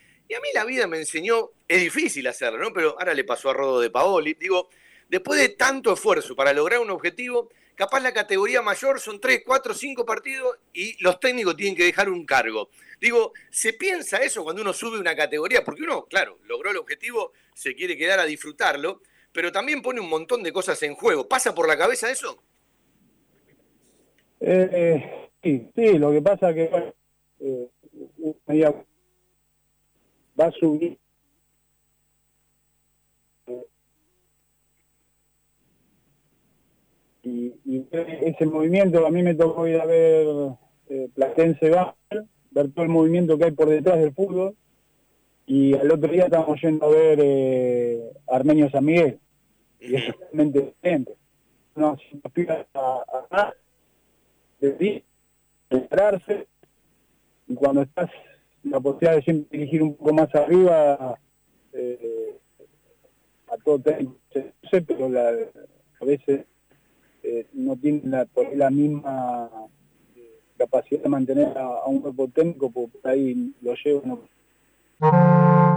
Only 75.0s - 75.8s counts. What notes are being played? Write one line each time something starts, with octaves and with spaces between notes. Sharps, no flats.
D#3
D3 F3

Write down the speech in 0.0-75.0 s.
Y a mí la vida me enseñó, es difícil hacerlo, ¿no? Pero ahora le pasó a Rodo de Paoli. Digo, después de tanto esfuerzo para lograr un objetivo, capaz la categoría mayor son 3, 4, 5 partidos y los técnicos tienen que dejar un cargo. Digo, ¿se piensa eso cuando uno sube una categoría? Porque uno, claro, logró el objetivo, se quiere quedar a disfrutarlo, pero también pone un montón de cosas en juego. ¿Pasa por la cabeza eso? Eh, sí, sí, lo que pasa es que eh, va a subir. Y, y, ese movimiento a mí me tocó ir a ver eh, Platense Basel, ver todo el movimiento que hay por detrás del fútbol y al otro día estábamos yendo a ver eh, Armenio San Miguel. Y es realmente diferente. No, si nos a, a, de prepararse y cuando estás la posibilidad de siempre dirigir un poco más arriba eh, a todo sé, pero la, a veces eh, no tiene la, la misma eh, capacidad de mantener a, un cuerpo técnico porque por ahí lo lleva